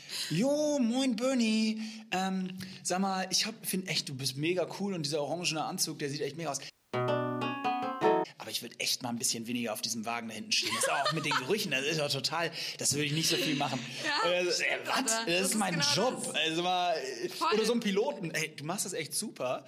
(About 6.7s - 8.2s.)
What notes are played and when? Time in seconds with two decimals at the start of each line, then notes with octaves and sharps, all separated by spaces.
6.93 B2
7.08 D4
7.41 C#4
7.64 B3
7.82 C4
8.01 E3 F#3 A4 D#5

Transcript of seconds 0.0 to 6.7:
Jo, moin Bernie. Ähm, sag mal, ich finde echt, du bist mega cool und dieser orangene Anzug, der sieht echt mega aus.